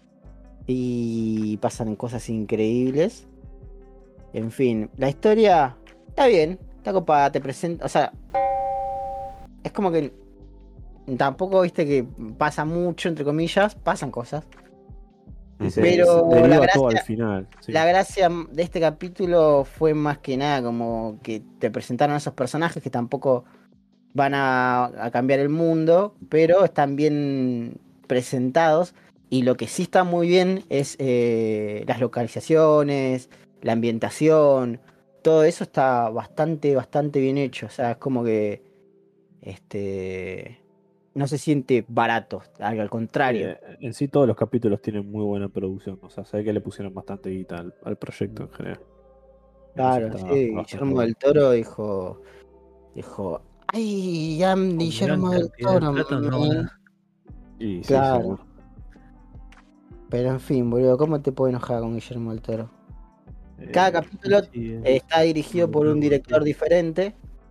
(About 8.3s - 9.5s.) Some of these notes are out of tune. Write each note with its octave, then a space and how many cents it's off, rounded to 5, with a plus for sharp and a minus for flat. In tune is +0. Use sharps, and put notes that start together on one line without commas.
C#5 -10 G5 +5